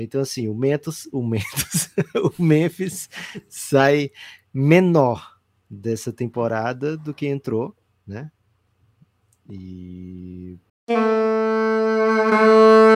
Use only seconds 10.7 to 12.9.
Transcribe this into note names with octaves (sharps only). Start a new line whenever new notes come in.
A#3
A3
A3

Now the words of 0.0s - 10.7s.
Então, assim, o Memphis, o Memphis, o Memphis sai menor dessa temporada do que entrou, né? E